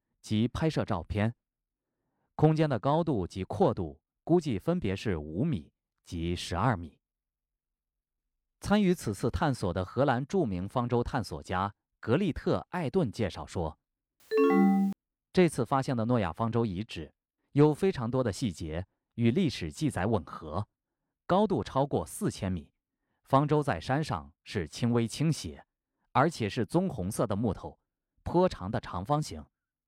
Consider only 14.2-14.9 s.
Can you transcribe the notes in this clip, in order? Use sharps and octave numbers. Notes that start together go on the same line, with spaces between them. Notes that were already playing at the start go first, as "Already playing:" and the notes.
A4
C#4
F4
G3